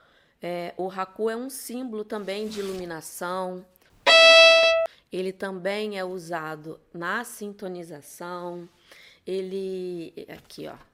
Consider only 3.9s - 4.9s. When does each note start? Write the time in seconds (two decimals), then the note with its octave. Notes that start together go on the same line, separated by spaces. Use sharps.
4.07 E5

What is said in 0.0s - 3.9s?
é, o Haku é um símbolo também de iluminação,